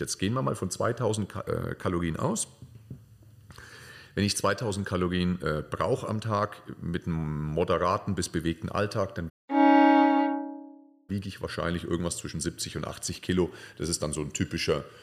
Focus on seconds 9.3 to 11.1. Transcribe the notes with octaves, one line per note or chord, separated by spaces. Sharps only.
C#4 D#4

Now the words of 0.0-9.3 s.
Jetzt gehen wir mal von 2000 äh, Kalorien aus. Wenn ich 2000 Kalorien äh, brauche am Tag mit einem moderaten bis bewegten Alltag, dann